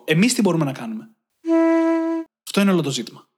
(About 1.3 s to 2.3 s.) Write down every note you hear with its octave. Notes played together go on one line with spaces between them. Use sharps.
E4